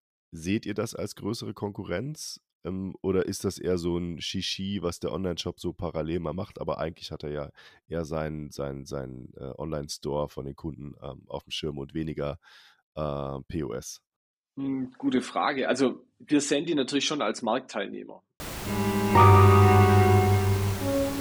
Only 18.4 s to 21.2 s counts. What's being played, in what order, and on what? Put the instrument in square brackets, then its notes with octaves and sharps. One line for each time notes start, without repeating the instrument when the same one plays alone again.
[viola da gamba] G#2 G3
[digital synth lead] G2 [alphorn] F#4 [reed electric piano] A#5 D6 D#6
[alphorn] C#4